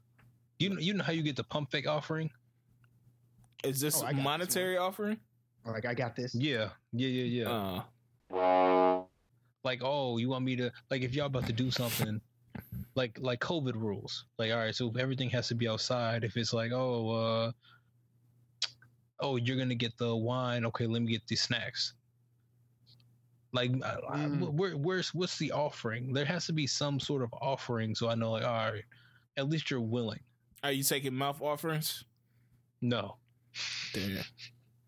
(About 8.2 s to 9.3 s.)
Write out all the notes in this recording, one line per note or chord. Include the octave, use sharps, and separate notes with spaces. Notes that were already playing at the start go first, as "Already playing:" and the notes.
F#2